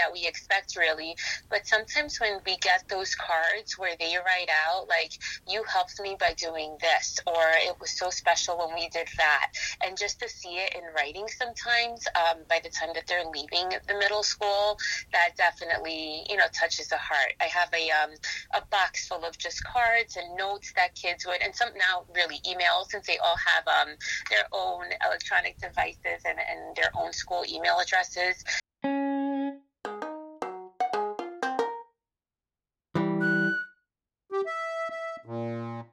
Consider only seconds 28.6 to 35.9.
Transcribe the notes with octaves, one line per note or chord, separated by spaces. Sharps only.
C#4
G#3
D#4
F#3
F#5
G#3
F4
C4
A#4
E3 G3
F#6
G4
E5
E5
A#2